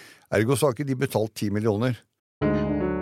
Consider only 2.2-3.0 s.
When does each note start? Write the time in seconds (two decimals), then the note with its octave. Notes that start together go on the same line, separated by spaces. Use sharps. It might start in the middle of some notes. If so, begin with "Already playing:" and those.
2.41 D2 G#2 G#3
2.67 D4
2.80 F#3